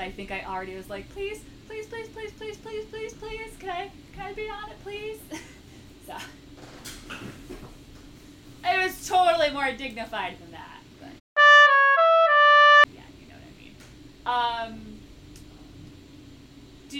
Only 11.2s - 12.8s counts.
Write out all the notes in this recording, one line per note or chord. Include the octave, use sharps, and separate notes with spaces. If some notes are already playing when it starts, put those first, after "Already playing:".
D5
C#5
E5
D5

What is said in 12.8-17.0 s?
yeah, you know what I mean. Um, do